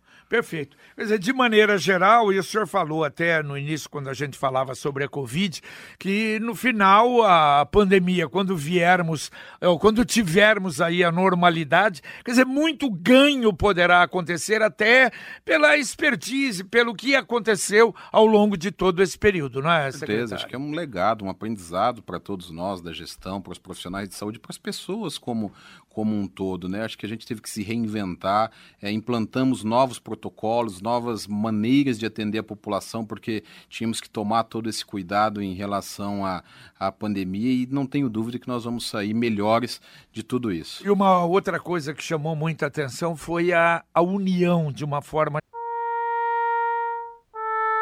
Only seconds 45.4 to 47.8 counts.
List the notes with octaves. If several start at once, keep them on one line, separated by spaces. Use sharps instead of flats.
A#4
A4